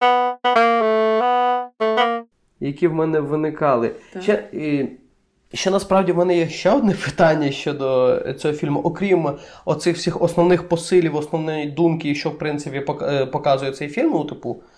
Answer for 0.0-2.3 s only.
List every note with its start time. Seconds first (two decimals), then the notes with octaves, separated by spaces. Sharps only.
0.01 B3
0.44 B3
0.55 A#3
0.81 A3
1.20 B3
1.81 A3
1.97 B3
2.00 A#3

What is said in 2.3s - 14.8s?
які в мене виникали. Так. Ще, і, ще насправді в мене є ще одне питання щодо цього фільму, окрім оцих всіх основних посилів, основної думки, що в принципі е, показує цей фільм. Ну, типу,